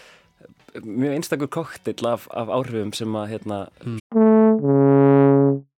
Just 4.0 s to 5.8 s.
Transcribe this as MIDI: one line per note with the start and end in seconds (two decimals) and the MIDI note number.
4.14 4.55 57
4.61 5.53 49